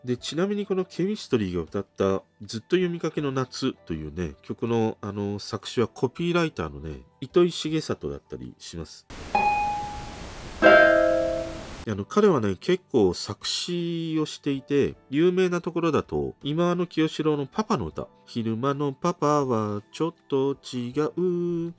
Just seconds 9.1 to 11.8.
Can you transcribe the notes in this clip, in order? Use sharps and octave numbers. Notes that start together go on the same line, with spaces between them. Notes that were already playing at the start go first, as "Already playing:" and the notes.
G#5
E4 C5 D#5 F5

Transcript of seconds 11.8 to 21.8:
あの、彼はね、結構作詞をしていて、有名なところだと、今の清志郎のパパの歌。昼間のパパはちょっと違う。